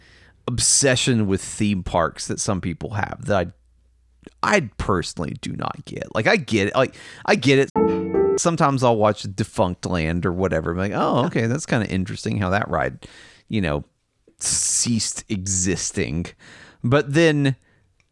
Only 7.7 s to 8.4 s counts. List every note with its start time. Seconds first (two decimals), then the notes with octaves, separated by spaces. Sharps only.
7.76 F#2 E3 A4
8.14 G4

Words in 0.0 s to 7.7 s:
obsession with theme parks that some people have that I, I personally do not get. Like, I get it. Like, I get it.